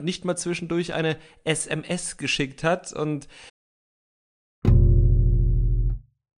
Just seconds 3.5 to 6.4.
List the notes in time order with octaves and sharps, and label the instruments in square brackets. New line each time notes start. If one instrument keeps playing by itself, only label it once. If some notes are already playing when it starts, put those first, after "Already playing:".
[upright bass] F1 A#1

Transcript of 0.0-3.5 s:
nicht mal zwischendurch eine SMS geschickt hat und